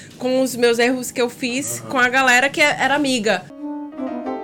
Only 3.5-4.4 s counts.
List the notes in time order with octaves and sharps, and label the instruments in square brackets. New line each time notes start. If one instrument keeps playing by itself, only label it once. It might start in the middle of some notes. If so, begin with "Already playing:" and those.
Already playing: [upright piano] C#4 D#4
[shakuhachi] D4
[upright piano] D#4
[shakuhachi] C4 [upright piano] D4 E4
[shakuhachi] B3 [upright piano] D#4 F4
[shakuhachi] C4 [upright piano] G4 A4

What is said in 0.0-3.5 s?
com os meus erros que eu fiz com a galera que é- era amiga.